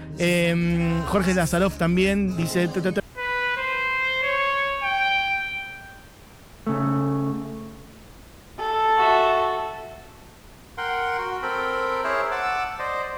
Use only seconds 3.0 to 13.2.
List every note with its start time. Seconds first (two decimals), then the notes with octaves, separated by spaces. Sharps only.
3.18 B4
3.57 C5
4.23 C#5
4.83 G5
6.67 C#3 A3
8.60 A4
8.97 F#4 E5
10.78 A#4 F#5 G5 C6
11.18 F#4
11.43 C4 A4 A#4 G5 B5
12.04 E4 G#4 A#4 C5 C#5 E5
12.32 F#5 A5 D6 E6
12.79 C5 D5 D#5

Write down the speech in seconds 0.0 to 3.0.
Eh, Jorge Lazaroff también dice,